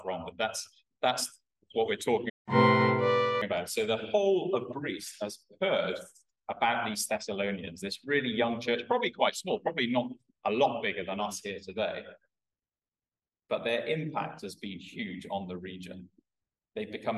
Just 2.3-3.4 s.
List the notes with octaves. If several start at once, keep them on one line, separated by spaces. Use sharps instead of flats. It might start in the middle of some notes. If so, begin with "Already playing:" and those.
A2 C3 A3 A#4 B4 C6
B4 D5